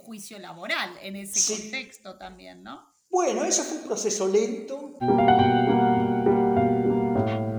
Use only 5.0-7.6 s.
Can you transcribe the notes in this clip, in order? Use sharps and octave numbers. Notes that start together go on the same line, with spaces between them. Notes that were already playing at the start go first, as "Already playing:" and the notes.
Already playing: B2 G5
G3 A#3
F5
F#5
B2 G5
G3 A#3
B2
G3 A#3
B2 F5
G3
A#3
A2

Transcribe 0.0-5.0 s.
juicio laboral en ese contexto también, ¿no? Bueno, eso fue un proceso lento.